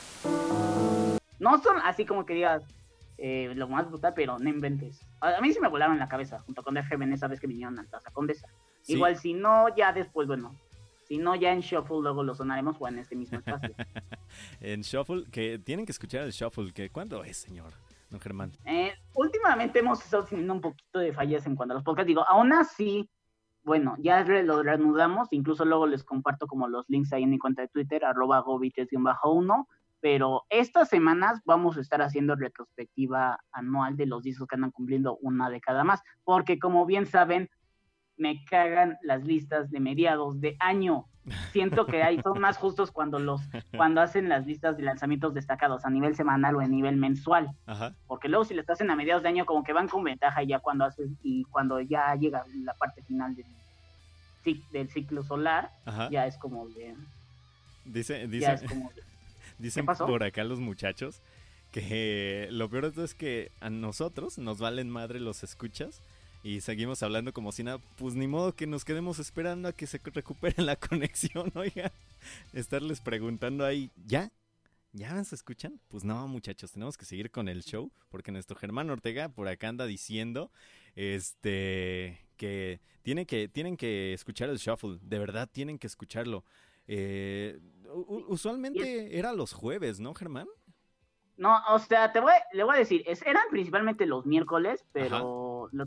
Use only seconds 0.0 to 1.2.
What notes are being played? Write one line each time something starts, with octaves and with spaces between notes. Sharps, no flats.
E3 D4
G#2
E3 A3